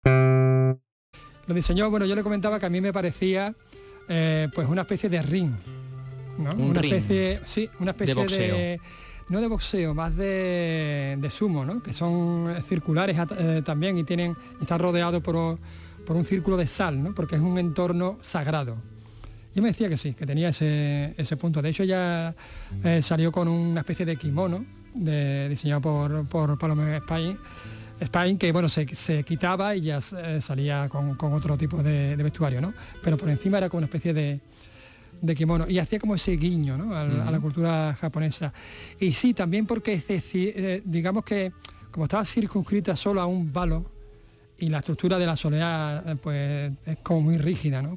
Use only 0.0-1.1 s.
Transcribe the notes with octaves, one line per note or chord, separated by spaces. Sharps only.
C3